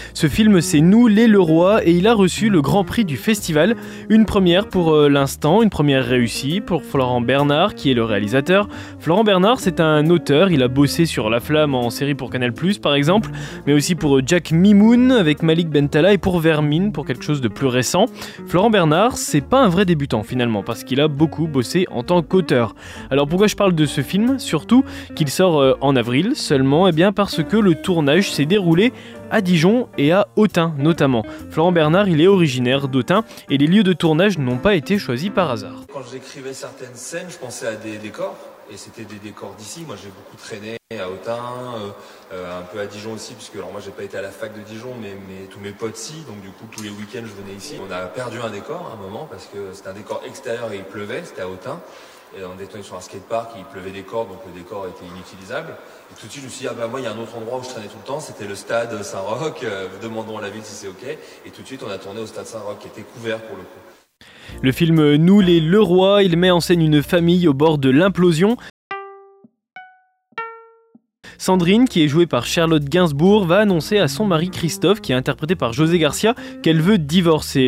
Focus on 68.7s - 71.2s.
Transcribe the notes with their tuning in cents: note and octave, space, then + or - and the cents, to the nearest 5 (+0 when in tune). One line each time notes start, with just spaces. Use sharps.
G4 +5
F#5 +10
A#4 -45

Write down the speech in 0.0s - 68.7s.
Ce film c'est Nous les Leroy et il a reçu le grand prix du festival. Une première pour euh, l'instant, une première réussie pour Florent Bernard qui est le réalisateur. Florent Bernard c'est un auteur, il a bossé sur La Flamme en série pour Canal⁇ par exemple, mais aussi pour euh, Jack Mimoun avec Malik Bentala et pour Vermine pour quelque chose de plus récent. Florent Bernard c'est pas un vrai débutant finalement parce qu'il a beaucoup bossé en tant qu'auteur. Alors pourquoi je parle de ce film, surtout qu'il sort euh, en avril seulement, et eh bien parce que le tournage s'est déroulé à Dijon et à Autun notamment. Florent Bernard, il est originaire d'Autun et les lieux de tournage n'ont pas été choisis par hasard. Quand j'écrivais certaines scènes, je pensais à des décors et c'était des décors d'ici. Moi, j'ai beaucoup traîné à Autun, euh, euh, un peu à Dijon aussi, puisque alors moi, j'ai pas été à la fac de Dijon, mais, tous mes potes si, donc du coup, tous les week-ends, je venais ici. On a perdu un décor à un moment parce que c'était un décor extérieur et il pleuvait, c'était à Autun. Et on était sur un skatepark, il pleuvait des cordes, donc le décor était inutilisable. Et tout de suite, je me suis dit, ah bah moi, il y a un autre endroit où je traînais tout le temps, c'était le stade Saint-Roch. Euh, demandons à la ville si c'est OK. Et tout de suite, on a tourné au stade Saint-Roch, qui était couvert pour le coup. Le film Nous les Leroy, il met en scène une famille au bord de l'implosion.